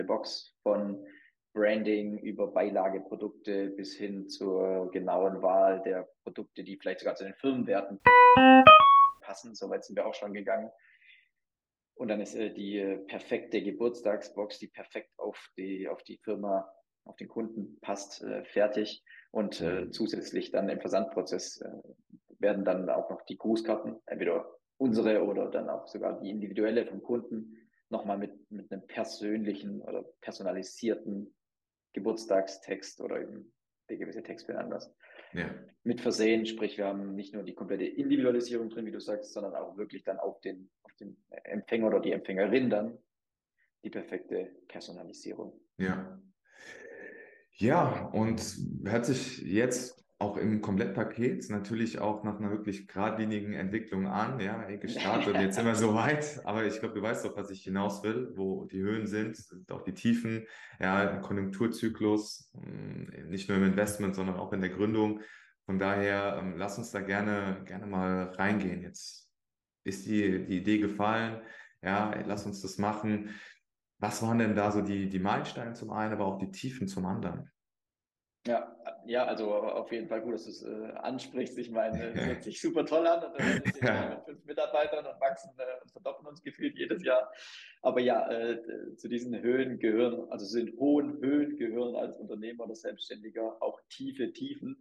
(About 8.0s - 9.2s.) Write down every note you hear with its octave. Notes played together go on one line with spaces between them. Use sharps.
B4
C4
D#5
C#6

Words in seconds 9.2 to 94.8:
passen. Soweit sind wir auch schon gegangen. Und dann ist äh, die äh, perfekte Geburtstagsbox, die perfekt auf die, auf die Firma, auf den Kunden passt, äh, fertig. Und äh, zusätzlich dann im Versandprozess äh, werden dann auch noch die Grußkarten, entweder unsere oder dann auch sogar die individuelle vom Kunden, nochmal mit, mit einem persönlichen oder personalisierten Geburtstagstext oder eben der gewisse Text für anders. Ja. Mit Versehen, sprich, wir haben nicht nur die komplette Individualisierung drin, wie du sagst, sondern auch wirklich dann auf den, auf den Empfänger oder die Empfängerin dann die perfekte Personalisierung. Ja. Ja, und hört sich jetzt auch im Komplettpaket natürlich auch nach einer wirklich geradlinigen Entwicklung an. Ja, ey, gestartet jetzt sind wir so weit. Aber ich glaube, du weißt doch, was ich hinaus will, wo die Höhen sind, auch die Tiefen. Ja, im Konjunkturzyklus, hm, nicht nur im Investment, sondern auch in der Gründung. Von daher, ähm, lass uns da gerne, gerne mal reingehen. Jetzt ist die, die Idee gefallen. Ja, lass uns das machen. Was waren denn da so die, die Meilensteine zum einen, aber auch die Tiefen zum anderen? Ja, ja, also auf jeden Fall gut, dass du es äh, ansprichst. Ich meine, es hört sich super toll an. Und dann sind wir mit fünf Mitarbeitern und wachsen äh, und verdoppeln uns gefühlt jedes Jahr. Aber ja, äh, zu diesen Höhen gehören, also sind hohen Höhen gehören als Unternehmer oder Selbstständiger auch tiefe Tiefen